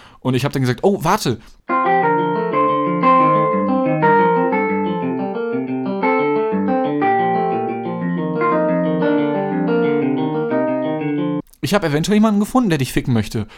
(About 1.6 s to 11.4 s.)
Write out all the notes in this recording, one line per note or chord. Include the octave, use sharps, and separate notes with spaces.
C4 F4
F3 G4
D3 A#4
F3
A3
D3 C5
D3
F3
C4 C5
D#3
A3
G2
C4
D#3
G2 A#4
F3
C4
G2 A4
G2
F3
C3
G3
A#3
C3
C3
G3
C4 A4
D3
A3
G2
C4
D3
A#2 G4
F3
A3
A#2
A#2
F3
F2
D#3
A#3
F4
F2 D#4
F2
D#3
A#3 D4
D3
G3
F2
A#3
D3
C3
D#3
A#3
C3 D#4
C3
D#3
D3
F3